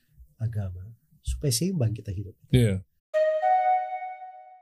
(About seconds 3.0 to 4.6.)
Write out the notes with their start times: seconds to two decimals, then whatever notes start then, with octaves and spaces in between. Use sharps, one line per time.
3.13 D#5
3.42 F#5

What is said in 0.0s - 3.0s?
agama supaya seimbang kita hidup Iya.